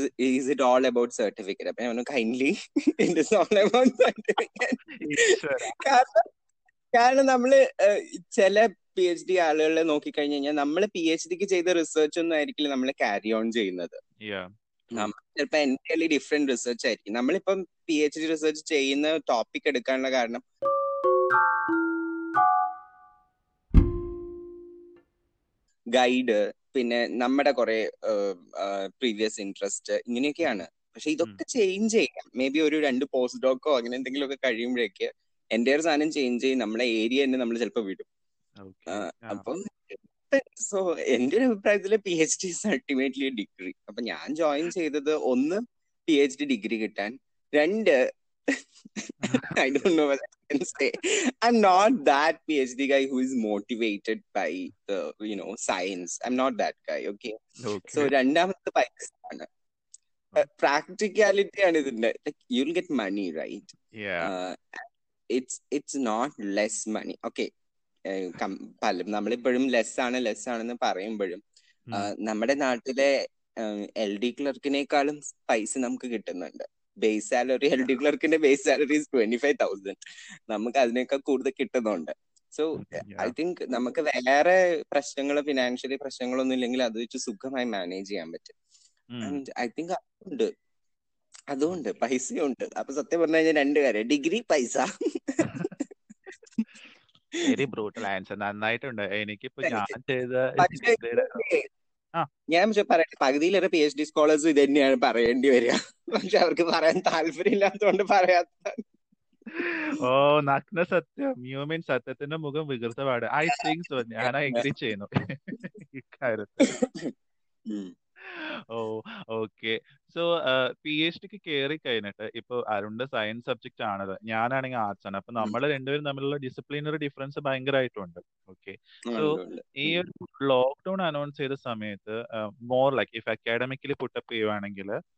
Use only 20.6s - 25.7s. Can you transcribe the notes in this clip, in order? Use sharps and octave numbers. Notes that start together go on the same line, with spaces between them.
C#5 D6
F#4 C5 C#6
A5 C#6 D6 E6 F6 G6
E4 F6
F#5 G#5 D6 D#6 F#6
D4 F4